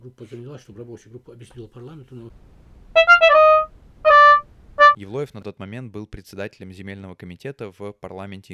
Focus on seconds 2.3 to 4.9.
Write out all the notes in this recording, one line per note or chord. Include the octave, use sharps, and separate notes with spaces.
E5
F5
E5
D5
D#5
D#5
D5
D5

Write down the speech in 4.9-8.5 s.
Евлоев на тот момент был председателем земельного комитета в парламенте